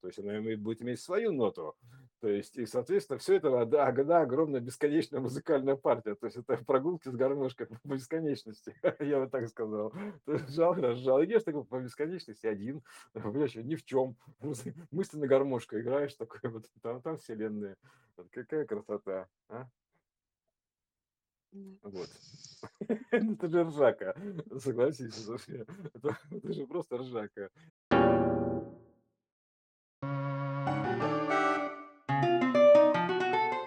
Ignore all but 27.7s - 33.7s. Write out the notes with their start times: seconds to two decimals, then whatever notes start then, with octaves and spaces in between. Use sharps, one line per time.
27.91 E2 A#2 G3 C#4
30.02 C#3
30.66 G#2 D4 F#5
30.84 A#2 G3 F#4
31.00 D#3 D4 A4 C#5
31.30 G4 E5 F#5
32.09 C#3
32.22 F4
32.41 C4
32.55 D5
32.75 D#4
32.94 F3
33.09 F#4
33.20 F#4
33.33 A4
33.52 C5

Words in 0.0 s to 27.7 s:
То есть она будет иметь свою ноту. То есть и, соответственно, всё это да, одна огромная бесконечная музыкальная партия. То есть это прогулки с гармошкой по бесконечности. Я бы так сказал. То есть сжал, разжал. Идешь такой по бесконечности один, понимаешь, ни в чём. Мысленно гармошкой играешь такой вот, там там вселенная. Какая красота, а? Вот. Ну это же ржака, согласись. Это это же просто ржака.